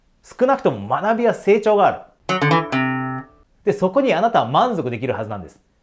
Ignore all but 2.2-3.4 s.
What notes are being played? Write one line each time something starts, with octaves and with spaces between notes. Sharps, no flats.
F#3
D3
E3
C3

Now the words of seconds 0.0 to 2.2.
少なくとも学びや成長がある。